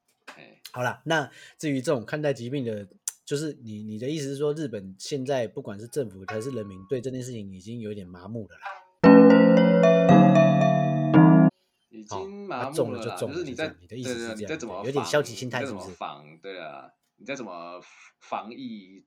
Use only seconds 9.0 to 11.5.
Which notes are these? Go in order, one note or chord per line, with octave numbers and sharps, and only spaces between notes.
F3 A3 C#4 B4
C5
C#5
E5
D3 F#3 A#3 D#4 F5
E5
E5
E3 G3 C4 D#4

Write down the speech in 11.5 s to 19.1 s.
已经麻木了，就是你在你的意思是这样，有点消极心态，是不是？防对啊，你在怎么防疫？